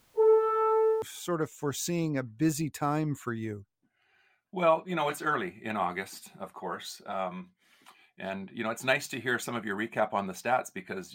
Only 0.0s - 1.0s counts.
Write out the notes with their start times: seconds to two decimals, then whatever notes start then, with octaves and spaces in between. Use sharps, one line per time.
0.17 A4